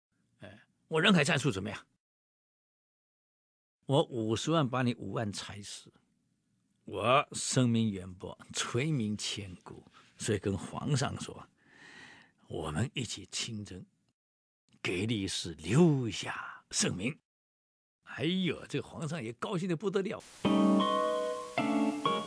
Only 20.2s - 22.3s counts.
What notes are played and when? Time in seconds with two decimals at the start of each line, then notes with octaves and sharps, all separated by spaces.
20.45 G3 A3 C#4 D#4
20.80 B4 D#5 C6 C#6
21.58 A3 C#4 D4 E5 F5
22.05 F#3 G#3 A#4 C#6